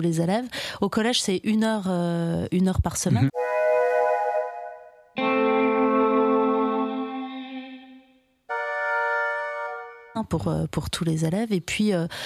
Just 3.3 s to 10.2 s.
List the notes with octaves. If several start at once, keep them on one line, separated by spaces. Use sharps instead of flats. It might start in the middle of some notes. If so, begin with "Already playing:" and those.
B4 D#5 F5 G#5
A3 C4
A#4 D5 F#5